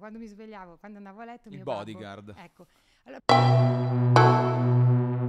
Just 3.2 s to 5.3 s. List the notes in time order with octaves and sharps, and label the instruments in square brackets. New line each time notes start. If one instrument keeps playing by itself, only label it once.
[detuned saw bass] B2 [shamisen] E5 G5
[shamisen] F#3 E4 A4